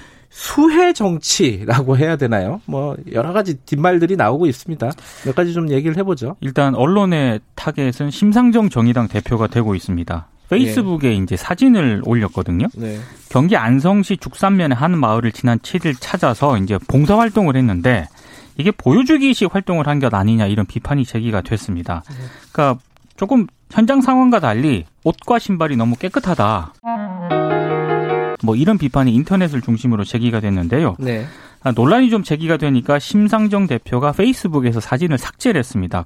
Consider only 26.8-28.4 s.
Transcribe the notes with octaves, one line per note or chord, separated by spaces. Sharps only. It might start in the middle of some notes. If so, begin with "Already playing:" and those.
A#3
G#3
F#3
F3
D#3 D#4 F#4
F4 G#4
F#4 A#4
F4 G#4
F#4 A#4